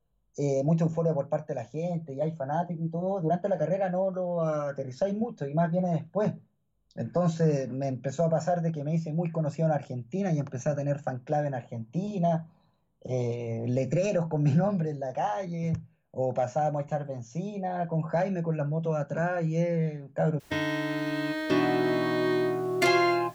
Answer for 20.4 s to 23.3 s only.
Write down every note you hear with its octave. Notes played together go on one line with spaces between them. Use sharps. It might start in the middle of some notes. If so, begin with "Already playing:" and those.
D3 D#4
B2 E3 D4 F#4
F4 C5 F5 G#5